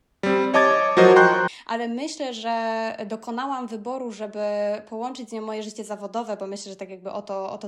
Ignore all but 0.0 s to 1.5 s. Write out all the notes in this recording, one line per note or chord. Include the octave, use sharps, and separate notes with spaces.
G3 C4
C#5 D#5 A5 D6 G#6 A6
F3 F#3 F#4 A#4 C5 D#5
G5 A#5 C6 C#6 F#6 G6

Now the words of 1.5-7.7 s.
ale myślę, że dokonałam wyboru, żeby połączyć z nią moje życie zawodowe, bo myślę, że tak jakby o to, o to